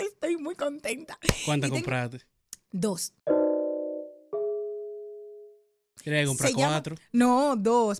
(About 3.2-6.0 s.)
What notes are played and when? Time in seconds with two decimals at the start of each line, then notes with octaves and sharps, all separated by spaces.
3.27 D#4 F#4 B4 C5 D5 D#5
4.33 G#4 E5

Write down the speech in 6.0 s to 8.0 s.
¿Querías comprar cuatro? No, dos.